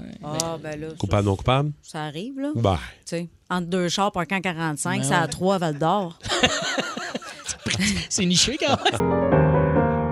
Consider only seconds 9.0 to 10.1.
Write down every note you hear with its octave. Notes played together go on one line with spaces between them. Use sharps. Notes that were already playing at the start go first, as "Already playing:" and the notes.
Already playing: F1 C3 G#4 A#4
D5
C#5
D#2 A#4 C5
B4 C#5
A#3 A#4 C5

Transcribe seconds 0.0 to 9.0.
Ah, ben là, Coupable, non coupable? ça, arrive, là. Ben, Tu sais, entre deux chars, par camp 45, Ben c'est à ouais. trois Val d'Or. C'est niché quand même.